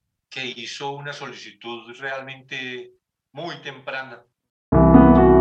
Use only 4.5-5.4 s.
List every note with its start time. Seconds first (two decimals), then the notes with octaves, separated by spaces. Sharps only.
4.72 C2 C3 E3
4.94 B3
5.17 F#4